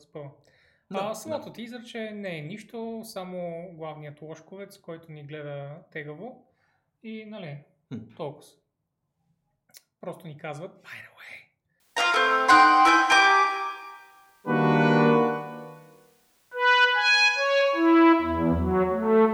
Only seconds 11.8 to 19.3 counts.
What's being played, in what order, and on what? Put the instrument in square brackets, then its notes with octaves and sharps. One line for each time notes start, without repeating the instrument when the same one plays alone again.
[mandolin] F4 G4 F5 A#5
A3 C4
D#4 F#5 G5 C6
E4 G#5 A5 G6
G4 G#5 A#5 D6
[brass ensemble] D#3 G3 A#3 D4 F#4 B4
[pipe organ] B4
G#5
C#5
E4
E2
F#3
A3